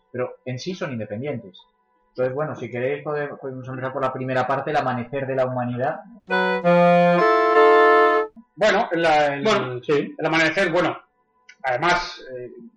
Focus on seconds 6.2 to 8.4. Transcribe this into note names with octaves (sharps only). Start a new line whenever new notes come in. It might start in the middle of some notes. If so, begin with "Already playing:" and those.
F#3 B4
F3
E4 F4 A4
D#4 F4 A4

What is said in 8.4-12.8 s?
Bueno, la- el, Bueno, sí. el amanecer, bueno, además, eh,